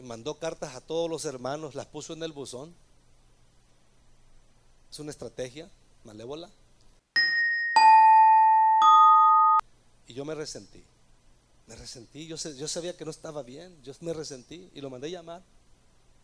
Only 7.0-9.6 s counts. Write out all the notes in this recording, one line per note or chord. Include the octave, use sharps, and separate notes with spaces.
A#6
A5
D#6